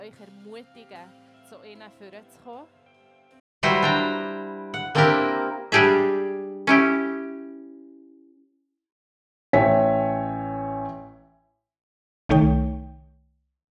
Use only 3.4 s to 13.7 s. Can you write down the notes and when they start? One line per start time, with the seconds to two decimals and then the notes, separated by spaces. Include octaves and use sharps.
3.63 F#3 G3 E4 F#4 B4 C5
3.82 D4 G5 A#5
4.74 F#5
4.95 A#3 C4 D4 E4 G4 A#4
5.72 G3 D4 G4 G#4 E5
6.67 C#4 E4 G4
9.53 A1 C#5 E5 G5 G#5 B6
12.29 C2 D#3 A3 D#4 C#5 G5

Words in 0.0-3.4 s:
euch ermutigen, zu ihnen vorzukommen.